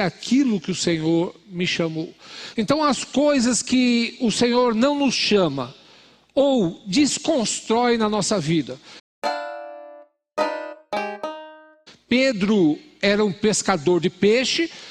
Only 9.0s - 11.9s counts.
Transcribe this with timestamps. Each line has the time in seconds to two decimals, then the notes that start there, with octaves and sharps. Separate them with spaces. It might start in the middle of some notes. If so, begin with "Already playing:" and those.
9.24 D4 E4 F5 F#5
10.38 D4 D#4 F4 B4 D#5
10.93 G#3 G4
11.23 D#4